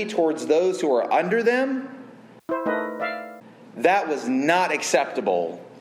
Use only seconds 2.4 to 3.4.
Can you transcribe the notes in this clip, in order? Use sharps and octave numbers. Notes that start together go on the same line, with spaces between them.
E4 C5
A3 D#4 A#4 B4 D#5
D5 E5 F5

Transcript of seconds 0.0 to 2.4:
towards those who are under them,